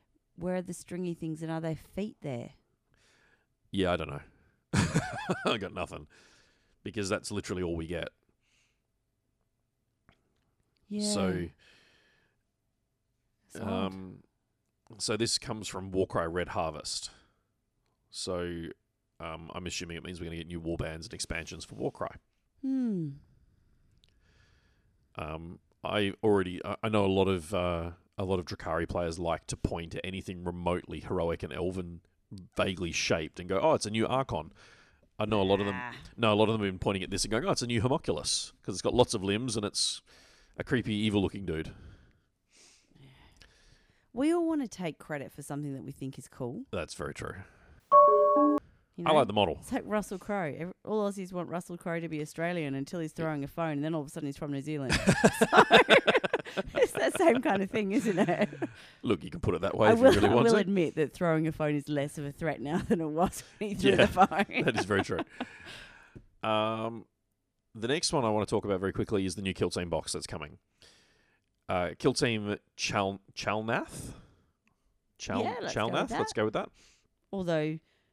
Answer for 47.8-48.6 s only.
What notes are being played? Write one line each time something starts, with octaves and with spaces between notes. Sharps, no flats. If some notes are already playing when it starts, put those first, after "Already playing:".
D5 C#6
G#4
D5
D4